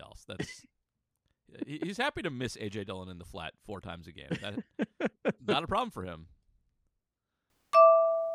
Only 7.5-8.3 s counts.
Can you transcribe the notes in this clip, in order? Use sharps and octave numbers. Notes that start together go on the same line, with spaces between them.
E5 D6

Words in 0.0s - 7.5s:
else. That's he's happy to miss AJ Dillon in the flat four times a game. That, not a problem for him.